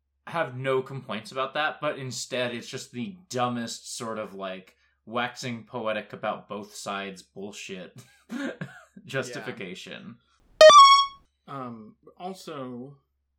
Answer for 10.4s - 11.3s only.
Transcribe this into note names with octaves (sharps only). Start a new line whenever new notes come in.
D#5
D6
C#6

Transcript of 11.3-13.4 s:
Um, also,